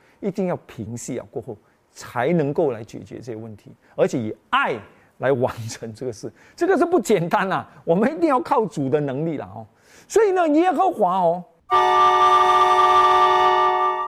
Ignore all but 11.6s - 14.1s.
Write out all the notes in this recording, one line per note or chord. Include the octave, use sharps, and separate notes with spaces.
G#3 F#4 F#5 A5 A#5 D6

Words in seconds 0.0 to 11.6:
一定要平息啊，过后才能够来解决这些问题，而且以爱来完成这个事， 这个是不简单啊！我们一定要靠主的能力了哦。所以呢，耶和华哦，